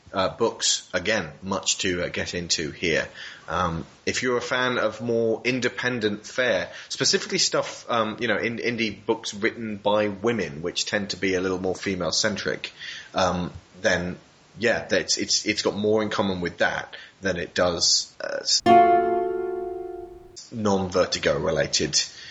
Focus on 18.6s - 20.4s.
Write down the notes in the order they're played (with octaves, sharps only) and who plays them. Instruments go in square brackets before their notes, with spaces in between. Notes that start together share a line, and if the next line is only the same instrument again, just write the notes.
[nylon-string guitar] F4 F#4 A4